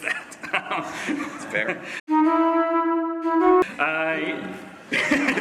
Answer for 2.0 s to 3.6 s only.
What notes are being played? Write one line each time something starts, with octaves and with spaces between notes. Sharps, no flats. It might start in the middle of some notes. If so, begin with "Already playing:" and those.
D#4
E4
E4
F#4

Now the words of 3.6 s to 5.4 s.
Uh,